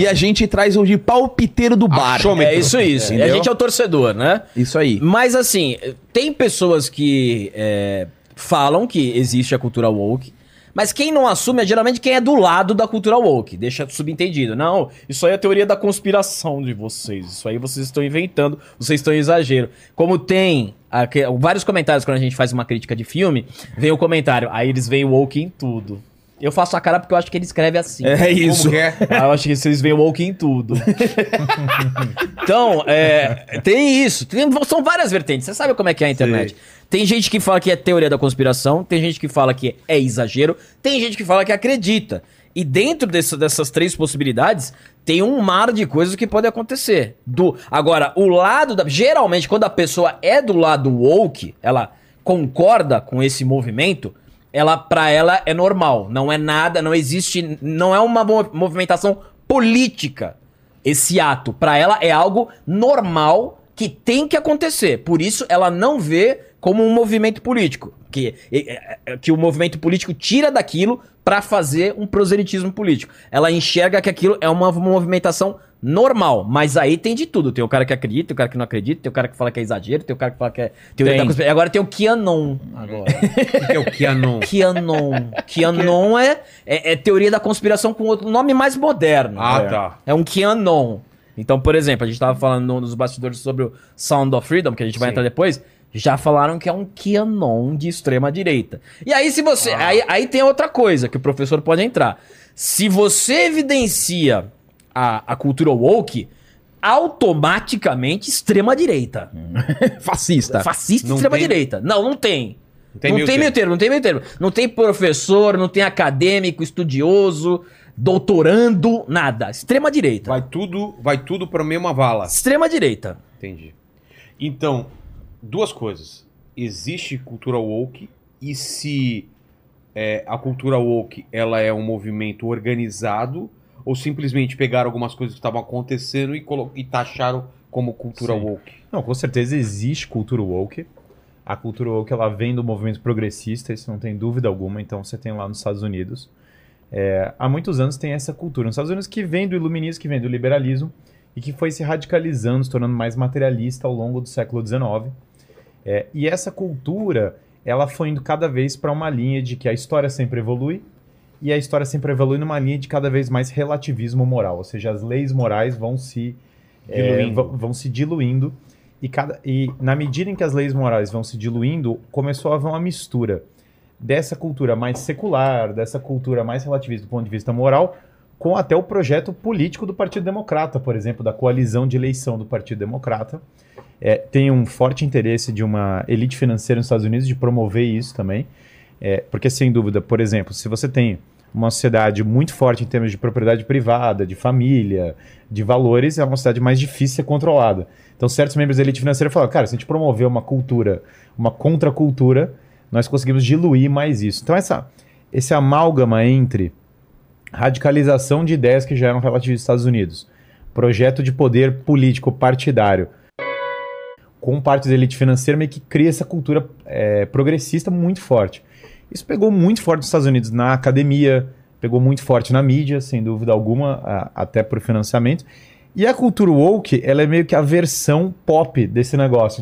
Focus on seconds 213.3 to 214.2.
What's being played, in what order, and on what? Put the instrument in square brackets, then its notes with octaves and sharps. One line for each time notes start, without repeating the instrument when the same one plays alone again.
[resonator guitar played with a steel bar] B4 C#5